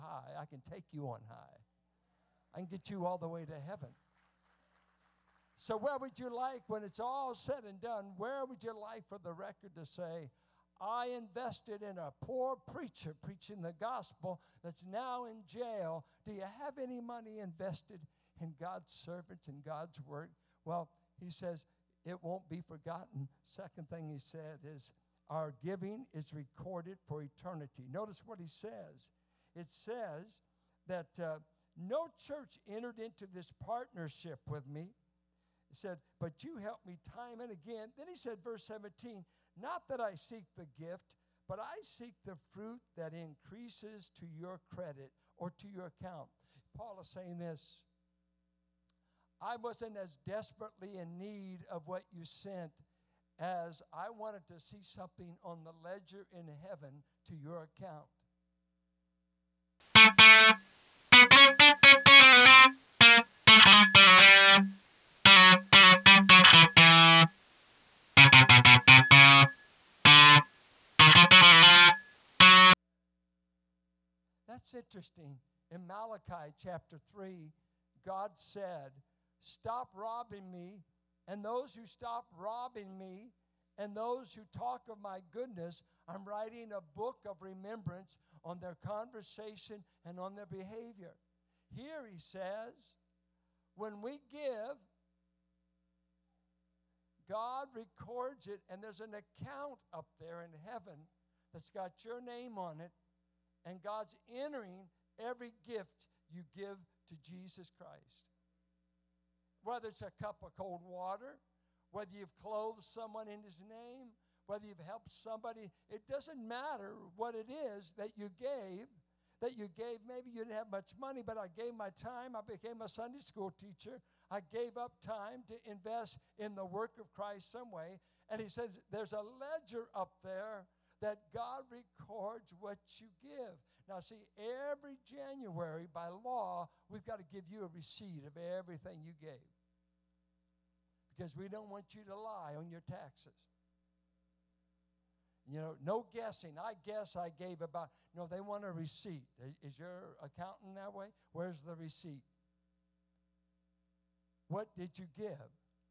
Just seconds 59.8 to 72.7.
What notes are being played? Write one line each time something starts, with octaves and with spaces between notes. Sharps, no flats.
A3
A3
B3
C4
C#4
D4
C#4
C#4
C4
B3
C4
A#3
A3
G3
G#3
G3
F#3
G3
G3
F#3
G3
F#3
G3
F#3
E3
E3
C#3
C3
B2
B2
C3
C#3
D3
D#3
F3
F#3
F3
E3
F3
F#3